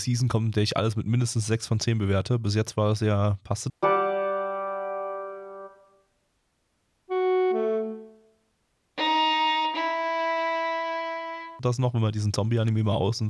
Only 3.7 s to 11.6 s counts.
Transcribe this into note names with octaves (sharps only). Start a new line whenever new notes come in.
G3 G4 F#5 A5
F#4
A3
D#4
E4